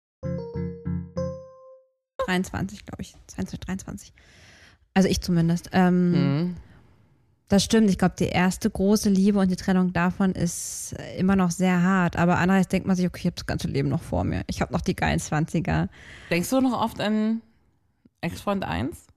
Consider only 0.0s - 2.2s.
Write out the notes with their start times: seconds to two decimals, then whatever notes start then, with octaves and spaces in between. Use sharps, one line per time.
0.23 F2 C#3 F3 C5
0.38 A#4
0.54 F2 C#3 F3 A#4
0.85 F2 C#3 F3
1.16 F2 C#3 F3 C5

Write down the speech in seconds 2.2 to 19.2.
23, glaube ich. 22, 23. Also ich zumindest. Ähm, Das stimmt. Ich glaube, die erste große Liebe und die Trennung davon ist immer noch sehr hart. Aber andererseits denkt man sich, okay, ich habe das ganze Leben noch vor mir. Ich habe noch die geilen 20er. Denkst du noch oft an Ex-Freund 1?